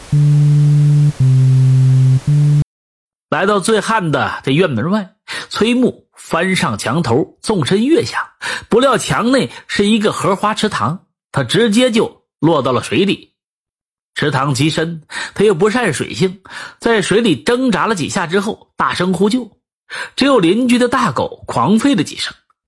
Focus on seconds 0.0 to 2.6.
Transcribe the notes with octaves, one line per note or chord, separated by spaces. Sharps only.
D3
C3
D3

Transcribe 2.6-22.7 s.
来到醉汉的这院门外，崔木。翻上墙头，纵身跃下，不料墙内是一个荷花池塘，他直接就落到了水里。池塘极深，他又不善水性，在水里挣扎了几下之后，大声呼救。只有邻居的大狗狂吠了几声，